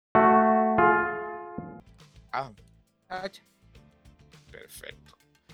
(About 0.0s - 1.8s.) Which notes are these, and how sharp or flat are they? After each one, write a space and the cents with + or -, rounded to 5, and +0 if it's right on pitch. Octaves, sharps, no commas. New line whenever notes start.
A3 +0 F#4 +0
F4 +10 G#4 +35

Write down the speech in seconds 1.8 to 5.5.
Adam. Ocho. Perfecto.